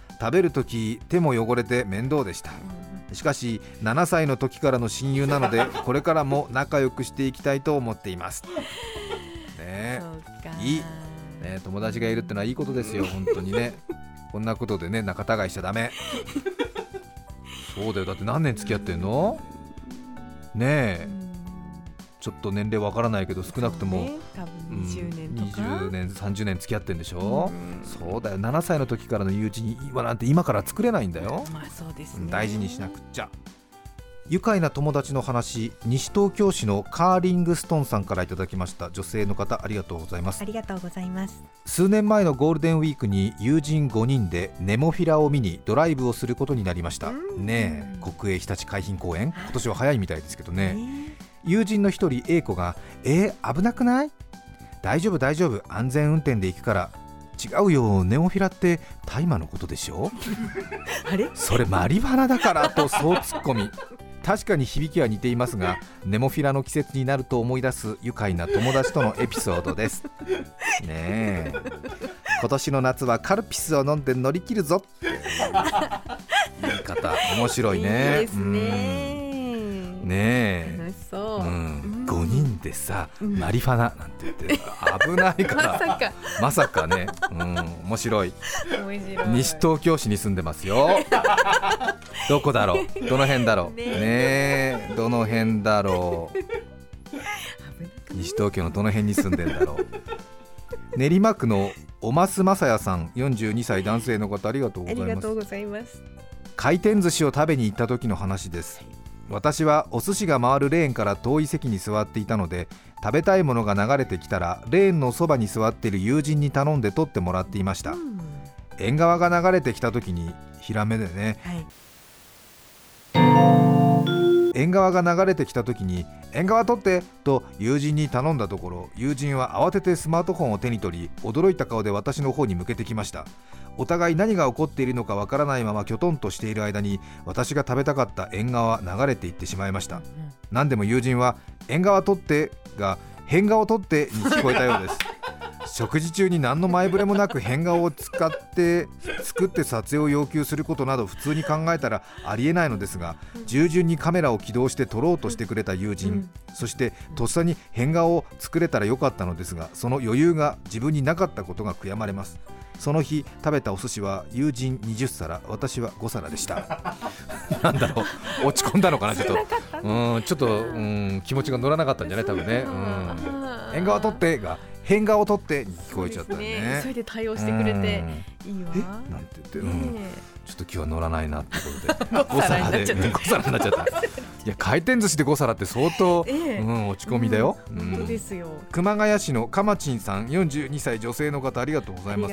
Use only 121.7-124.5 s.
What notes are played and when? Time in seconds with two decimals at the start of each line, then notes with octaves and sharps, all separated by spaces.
123.15 B2 D3 F3 C5 A#5
123.35 F5
124.07 F4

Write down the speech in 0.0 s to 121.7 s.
食べるとき手も汚れて面倒でした しかし7歳の時からの親友なので これからも仲良くしていきたいと思っています。ね。いい。ね友達がいるってのはいいことですよ本当にね。こんなことでね仲違いしちゃダメ。そうだよ。だって何年付き合ってんの？ねえ。うんちょっと年齢わからないけど少なくとも、ね。多分うん20年とか。20年30年付き合ってんでしょ、うん。そうだよ。7歳の時からの友人今なんて今から作れないんだよ、まあそうですね。大事にしなくっちゃ。愉快な友達の話西東京市のカーリングストンさんからいただきました。女性の方ありがとうございます。ありがとうございます。数年前のゴールデンウィークに友人5人でネモフィラを見にドライブをすることになりました。うん。ねえ国営ひたち海浜公園？今年は早いみたいですけどね。ね 友人の一人 A 子が「えー、危なくない？大丈夫大丈夫。安全運転で行くから。違うよネモフィラって大麻のことでしょ？あれ？それマリファナだからとそう突っ込み確かに響きは似ていますがネモフィラの季節になると思い出す愉快な友達とのエピソードです。ねえ。今年の夏はカルピスを飲んで乗り切るぞ。言い方面白いね。いいですね。うんねえ。楽しそう、うん、うん。5人でさ、うん。マリファナなんて言って危ないか まらさか。まさかね、うん、面白い。西東京市に住んでますよ。どこだろう？どの辺だろう？ねねえ。どの辺だろう？西東京のどの辺に住んでんだろう？練馬区のおますまさやさん42歳男性の方ありがとうあございます。りがとうございます。回転寿司を食べに行った時の話です私はお寿司が回るレーンから遠い席に座っていたので食べたいものが流れてきたらレーンのそばに座っている友人に頼んで取ってもらっていました。うん。縁側が流れてきた時にヒラメでねはい。